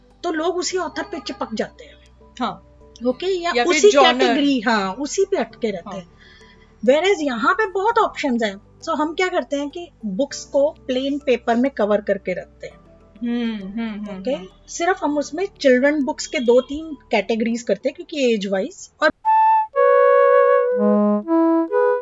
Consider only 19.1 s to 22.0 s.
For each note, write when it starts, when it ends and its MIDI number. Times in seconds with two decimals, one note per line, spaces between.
19.25 19.60 81
19.76 20.94 71
19.76 20.64 73
20.74 21.17 56
21.25 21.62 64
21.70 21.92 68
21.70 21.97 71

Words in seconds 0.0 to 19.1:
तो लोग उसी ऑथर पे चिपक जाते हैं हाँ ओके okay? या, या उसी कैटेगरी हाँ उसी पे अटके रहते हाँ. हैं वेर एज यहाँ पे बहुत ऑप्शन हैं सो so, हम क्या करते हैं कि बुक्स को प्लेन पेपर में कवर करके रखते हैं ओके हम्म, हम्म, हम्म, okay? सिर्फ़ हम उसमें चिल्ड्रन बुक्स के दो तीन कैटेगरीज करते हैं क्योंकि एज वाइज और